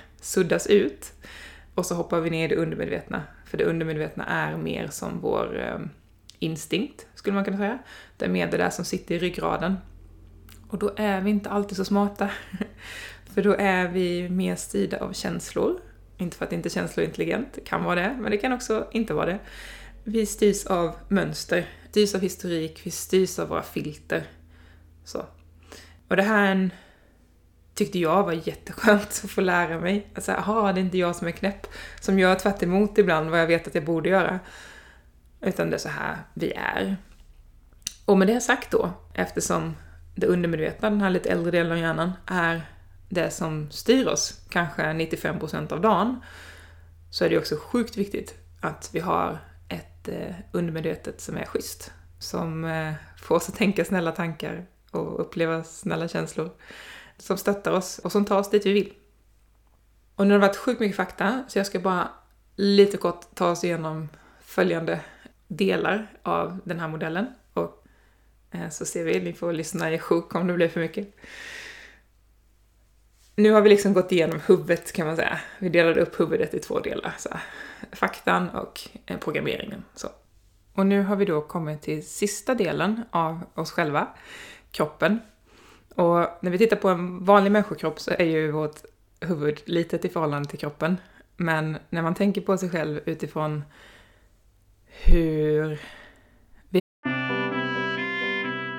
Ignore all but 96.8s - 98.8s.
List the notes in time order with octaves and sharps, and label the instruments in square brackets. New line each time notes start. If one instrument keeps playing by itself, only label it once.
[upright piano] C3 [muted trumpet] D4
[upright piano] G3 B3
[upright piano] C3 [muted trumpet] E4
[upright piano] G3 B3
[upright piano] C3 [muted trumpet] F4
[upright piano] G3 B3
[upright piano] C3 [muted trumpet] E4